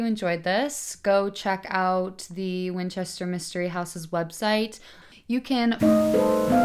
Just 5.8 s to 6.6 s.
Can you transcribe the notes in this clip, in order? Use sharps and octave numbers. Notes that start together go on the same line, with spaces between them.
A3 D#4 D#5
G3 A4 B4 C5
F3 B3 F5